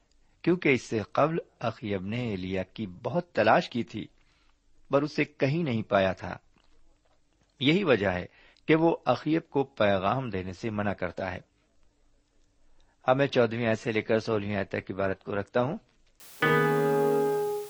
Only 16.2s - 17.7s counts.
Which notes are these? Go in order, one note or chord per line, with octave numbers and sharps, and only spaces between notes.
D#3 A#3 B3 C#4 G#4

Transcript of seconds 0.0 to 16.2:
کیونکہ اس سے قبل اخیب نے ایلیا کی بہت تلاش کی تھی، پر اسے کہیں نہیں پایا تھا۔ یہی وجہ ہے کہ وہ اخیب کو پیغام دینے سے منع کرتا ہے۔ اب میں چودہویں آیت سے لے کر سولہویں آیت تک عبارت کو رکھتا ہوں۔